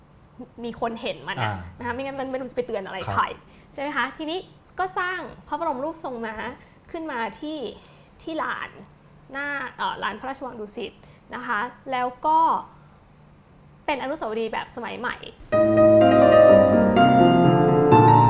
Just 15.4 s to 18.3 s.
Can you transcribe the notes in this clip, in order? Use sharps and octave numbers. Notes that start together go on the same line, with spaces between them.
A2 D#5
A2 D#5
C4 F5
D#5
C4 D5
D#5
G2
A#3
C3 F5
F3
D3
D3
A#2 A5
A#5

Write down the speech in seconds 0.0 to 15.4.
มีคนเห็นมันอะอ่านะคะไม่งั้นมันไม่รู้จะไปเตือนอะไรครับใครใช่ไหมคะทีนี้ก็สร้างพระบรมรูปทรงม้าขึ้นมาที่ที่ลานหน้าเอ่อลานพระราชวังดุสิตนะคะแล้วก็เป็นอนุสาวรีย์แบบสมัยใหม่